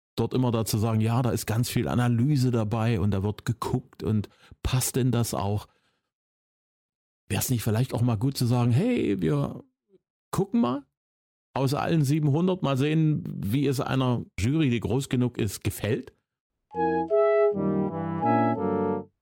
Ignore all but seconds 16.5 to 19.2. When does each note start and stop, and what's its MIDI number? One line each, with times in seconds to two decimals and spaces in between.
16.74 17.00 41
16.74 17.00 64
16.74 17.00 70
16.74 17.00 80
17.11 17.46 68
17.11 17.46 76
17.54 17.88 42
17.54 17.88 46
17.54 17.88 51
17.54 17.88 55
17.89 18.18 43
17.89 18.18 52
18.21 18.51 46
18.21 18.51 61
18.21 18.51 62
18.21 18.51 70
18.21 18.51 76
18.21 18.51 80
18.56 18.96 43
18.56 18.96 50
18.56 18.96 54
18.56 18.96 58
18.56 18.96 69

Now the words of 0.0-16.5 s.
Dort immer dazu sagen, ja, da ist ganz viel Analyse dabei und da wird geguckt und passt denn das auch? Wäre es nicht vielleicht auch mal gut zu sagen, hey, wir gucken mal aus allen 700 mal sehen, wie es einer Jury, die groß genug ist, gefällt.